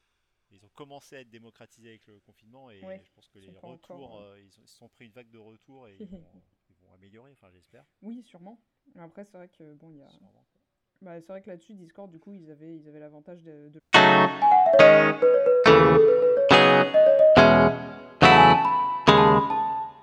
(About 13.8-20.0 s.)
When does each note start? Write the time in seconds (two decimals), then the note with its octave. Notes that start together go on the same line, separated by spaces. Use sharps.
13.94 C#3 F#3 A3 D#4 F#4 A5
14.42 G#5
14.51 F#5
14.66 E5
14.73 C#5
14.79 D#3 G#3 C#4 D#5
15.22 B4
15.34 C#5
15.46 B4
15.66 D#2 C#3 E3 A3 A4
15.80 G#4
15.95 A4
16.08 B4
16.22 B4
16.37 C#5
16.51 C#3 F#3 B3 D#4 G#4 C#5
16.94 D#5
17.06 C#5
17.19 D#5
17.37 E2 B2 G#3 C#4 E5
18.22 E2 C#3 F#3 A3 E4 F#5
18.32 A5
18.37 G#5
18.51 A5
18.65 B5
19.08 D#2 C#3 G#3 B5
19.18 A5
19.28 B5
19.50 A5